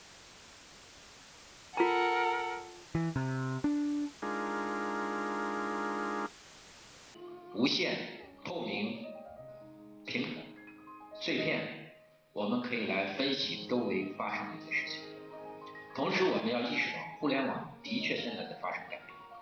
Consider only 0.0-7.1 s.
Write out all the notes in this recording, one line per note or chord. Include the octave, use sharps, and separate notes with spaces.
F4 A4 A#4 F#5 A#5
E3
C3
D4
G#3 D4 D#4 F4 G#4 A#4